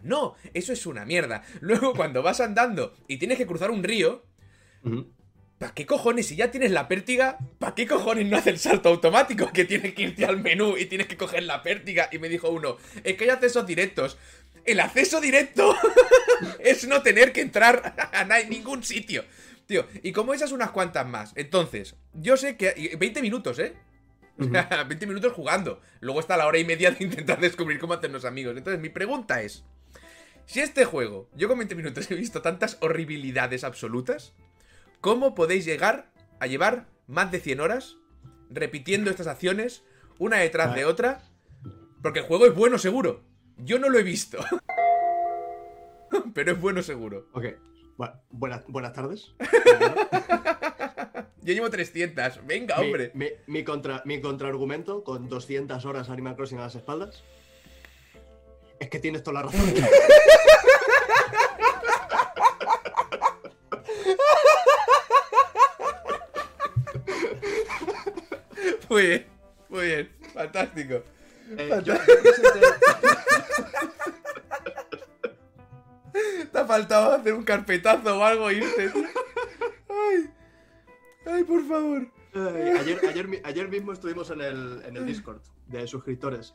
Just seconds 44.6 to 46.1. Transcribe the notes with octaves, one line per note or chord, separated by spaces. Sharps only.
F#5
G#4 B4 F5
F4
G#4 B4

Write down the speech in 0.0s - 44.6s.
No, eso es una mierda. Luego cuando vas andando y tienes que cruzar un río... ¿Para qué cojones? Si ya tienes la pértiga, ¿para qué cojones no hace el salto automático? Que tienes que irte al menú y tienes que coger la pértiga. Y me dijo uno, es que hay accesos directos. El acceso directo es no tener que entrar a ningún sitio. Tío, y como esas unas cuantas más. Entonces, yo sé que... 20 minutos, ¿eh? 20 minutos jugando. Luego está la hora y media de intentar descubrir cómo hacernos amigos. Entonces, mi pregunta es... Si este juego, yo con 20 minutos he visto tantas horribilidades absolutas, ¿Cómo podéis llegar a llevar más de 100 horas repitiendo estas acciones una detrás de otra? Porque el juego es bueno seguro. Yo no lo he visto,